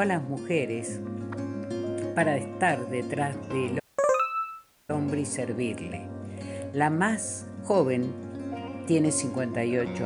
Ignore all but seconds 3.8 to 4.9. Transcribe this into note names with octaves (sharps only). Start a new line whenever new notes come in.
C#5
D5
C5
D#6
E6